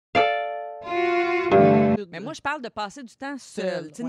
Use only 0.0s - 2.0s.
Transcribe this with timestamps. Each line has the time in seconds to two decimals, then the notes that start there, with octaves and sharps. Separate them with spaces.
0.15 A4 D5 F5
0.87 F4 F#4
1.51 G2 D3 E3 A3